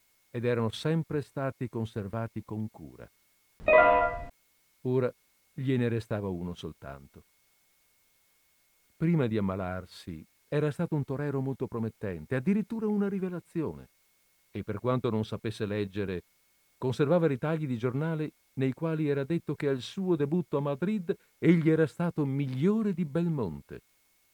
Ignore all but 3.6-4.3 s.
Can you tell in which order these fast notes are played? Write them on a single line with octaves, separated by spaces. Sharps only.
D#5 B4 F5